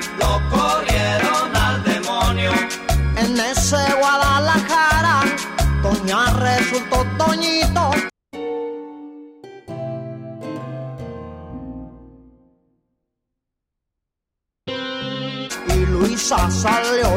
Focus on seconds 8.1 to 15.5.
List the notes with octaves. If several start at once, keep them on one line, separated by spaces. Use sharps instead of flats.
D4 A4 A#4 C#5 F#5 G5
G4
A2 C3 E3 E4 G4
D3 C4 D#4
C3 B3
E2 A#2 D#3 F3 A#3
A#1 B3 C4
C4 B4 C5
C#3 G#3 C5